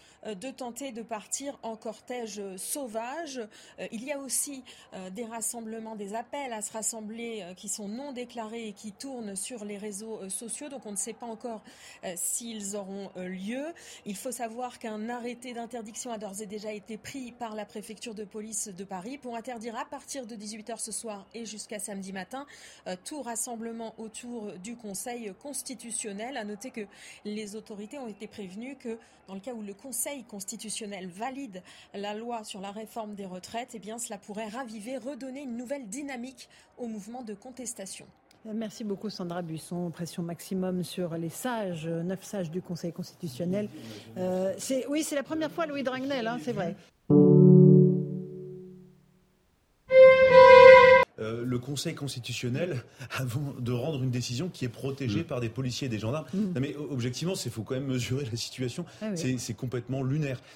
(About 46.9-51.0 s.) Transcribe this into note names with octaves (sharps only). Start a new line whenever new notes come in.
D3 F#3
C5
B4 C5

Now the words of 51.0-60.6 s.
Euh, le Conseil constitutionnel avant de rendre une décision qui est protégée mm. par des policiers et des gendarmes. Mm. Non, mais objectivement, c'est faut quand même mesurer la situation. Ah c'est complètement lunaire.